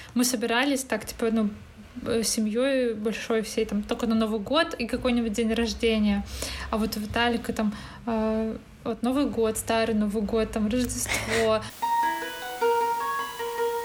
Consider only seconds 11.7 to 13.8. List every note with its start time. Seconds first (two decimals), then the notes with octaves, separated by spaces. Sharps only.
11.82 A#5
12.03 E4
12.22 B4
12.42 F#5
12.61 A#4
12.81 A#4
13.00 C#5
13.19 B5
13.39 A#4
13.58 A#4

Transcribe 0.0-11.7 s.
мы собирались так, типа, ну, семьей большой всей, там только на Новый год и какой-нибудь день рождения. А вот у Виталика там э, вот Новый год, старый Новый год, там Рождество.